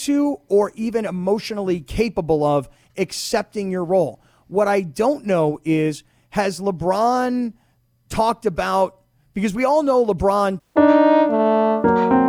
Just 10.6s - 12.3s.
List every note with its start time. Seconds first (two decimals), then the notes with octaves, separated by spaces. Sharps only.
10.76 D4 D#4
11.30 A3
11.84 F#3 A#3
12.11 C4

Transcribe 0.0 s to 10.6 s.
to or even emotionally capable of accepting your role. What I don't know is has LeBron talked about because we all know LeBron